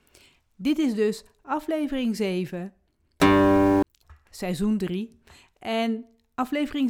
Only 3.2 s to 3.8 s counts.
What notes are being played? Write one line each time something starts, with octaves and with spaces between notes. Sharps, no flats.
G2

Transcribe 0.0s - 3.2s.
Dit is dus aflevering 7,